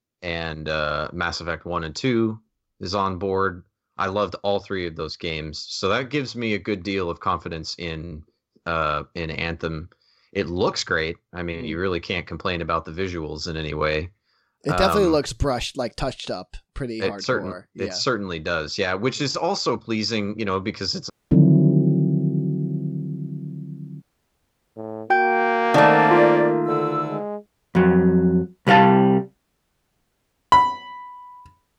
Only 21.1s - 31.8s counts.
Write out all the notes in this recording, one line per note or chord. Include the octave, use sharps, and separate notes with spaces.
D3 D#3 F3 F#3 C4 E4
A2
A#3 F#4 G5 G6
D#3 A3 C4 C#4 D5 F#5 A5
F4
D2 D3 E6
G#3
F2 F#3
C2 G3 D5 F5 A5
B5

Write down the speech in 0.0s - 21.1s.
and uh, Mass Effect One and Two is on board. I loved all three of those games, so that gives me a good deal of confidence in uh, in Anthem. It looks great. I mean, you really can't complain about the visuals in any way. It definitely Um, looks brushed, like touched up, pretty It, hardcore. certain, yeah. it certainly does, yeah. Which is also pleasing, you know, because it's